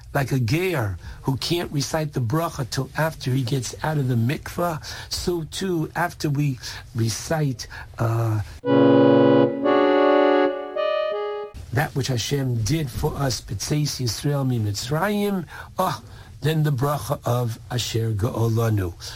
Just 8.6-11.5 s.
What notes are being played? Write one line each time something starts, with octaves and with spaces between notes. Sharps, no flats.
A#2 C#3 C#4 B4
D4 F#4 G#4 C#5 D5
D5 D#5
G#4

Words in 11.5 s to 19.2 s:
that which Hashem did for us, B'tzeis Yisrael Mitzrayim, oh, then the bracha of Asher Ga'olanu.